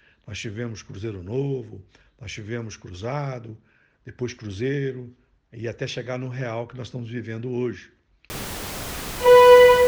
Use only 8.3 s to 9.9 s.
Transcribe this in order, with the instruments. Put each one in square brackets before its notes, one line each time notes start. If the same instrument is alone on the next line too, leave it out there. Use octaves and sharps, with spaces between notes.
[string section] B4